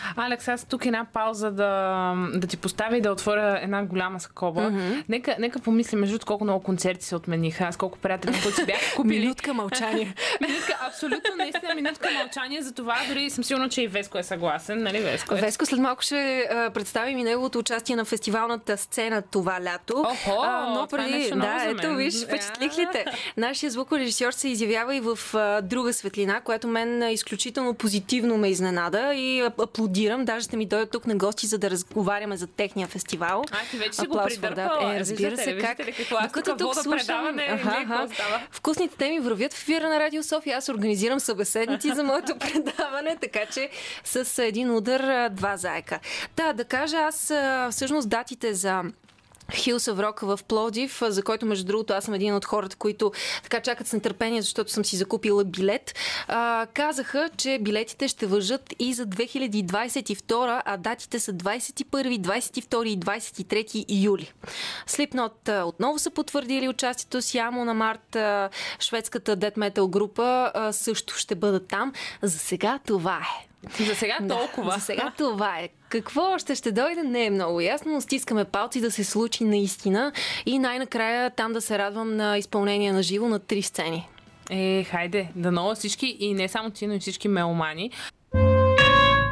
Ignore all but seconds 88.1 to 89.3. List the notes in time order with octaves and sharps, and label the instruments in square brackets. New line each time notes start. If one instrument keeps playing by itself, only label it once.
[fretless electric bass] F#2 A3 [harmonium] C5
[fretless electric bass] A1 C#3 A#3 [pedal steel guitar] C#5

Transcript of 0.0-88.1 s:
Алекс, аз тук една пауза да, да ти поставя и да отворя една голяма скоба. Mm-hmm. Нека, нека помислим, между колко много концерти се отмениха. Аз колко приятели, които си бяха купили. Минутка мълчание. минутка, абсолютно, наистина, минутка мълчание за това. Дори съм сигурна, че и Веско е съгласен, нали Веско? Е? Веско след малко ще а, представим и неговото участие на фестивалната сцена това лято. Охо, но това е преди, ново да, ето виж, впечатлих ли те? Нашия звукорежисьор се изявява и в а, друга светлина, която мен а, изключително позитивно ме изненада и а, аплодирам. Даже ще ми дойдат тук на гости, за да разговаряме за техния фестивал. А, ти вече си го придърпала. Е, разбира се, как. какво? Аз Докато тук слушам... Аха, какво аха. Вкусните теми вървят в ефира на Радио София. Аз организирам събеседници за моето предаване, така че с един удар два заека. Да, да кажа аз всъщност датите за Hills of Rock в Пловдив, а, за който между другото аз съм един от хората, които така чакат с нетърпение, защото съм си закупила билет. А, казаха, че билетите ще въжат и за 2022, а датите са 21, 22 и 23 юли. А, отново са потвърдили участието си, Амо на март, шведската death metal група също ще бъдат там. За сега това е. За сега толкова. За сега това е. Какво още ще дойде, не е много ясно, но стискаме палци да се случи наистина и най-накрая там да се радвам на изпълнение на живо на три сцени. Е, хайде, да нова всички и не само ти, но и всички меломани.